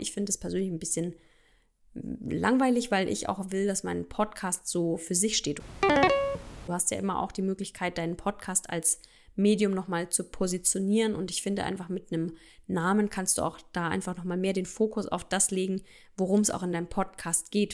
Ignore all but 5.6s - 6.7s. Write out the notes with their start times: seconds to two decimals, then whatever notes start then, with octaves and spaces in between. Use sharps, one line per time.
5.83 G4
5.90 D4
5.96 C#4
6.03 F#4
6.10 C#5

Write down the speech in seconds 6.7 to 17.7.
Du hast ja immer auch die Möglichkeit, deinen Podcast als Medium nochmal zu positionieren und ich finde einfach mit einem Namen kannst du auch da einfach nochmal mehr den Fokus auf das legen, worum es auch in deinem Podcast geht.